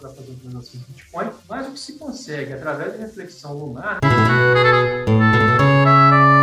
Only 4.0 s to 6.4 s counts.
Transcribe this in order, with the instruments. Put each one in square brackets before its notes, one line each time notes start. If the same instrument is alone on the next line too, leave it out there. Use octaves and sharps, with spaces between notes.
[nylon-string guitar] C#3 [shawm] E4
[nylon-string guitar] B2
A2
[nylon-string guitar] B2 [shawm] F#4
[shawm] G#4
A4
G#4
[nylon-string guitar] A2
[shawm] A4
[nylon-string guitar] B2
A2
B2
[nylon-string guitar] C#3 [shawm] C#5
[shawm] E5
D5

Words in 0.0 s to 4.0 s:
para fazer uma transação de Bitcoin, mas o que se consegue através de reflexão lunar